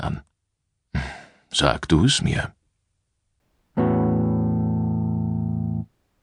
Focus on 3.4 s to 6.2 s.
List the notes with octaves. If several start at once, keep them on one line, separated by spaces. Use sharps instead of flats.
E2 A2 B3 C#4 F#4